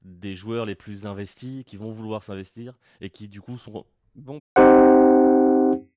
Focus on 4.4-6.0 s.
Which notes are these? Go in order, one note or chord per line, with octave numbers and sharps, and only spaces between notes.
C4 D#4 G4 C5 F#5